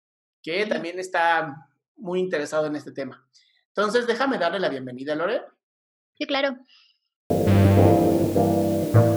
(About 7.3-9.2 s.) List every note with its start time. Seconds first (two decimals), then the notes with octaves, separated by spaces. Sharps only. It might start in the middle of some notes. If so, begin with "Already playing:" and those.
Already playing: G1 F2 E3 A#3 E4
7.47 G2
7.76 G1 F2 E3 A#3 E4
8.35 G2 E3 A#3 D4
8.94 A2 E3 A#3 D4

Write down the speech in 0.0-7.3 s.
que también está muy interesado en este tema. Entonces, déjame darle la bienvenida, Lore. Sí, claro.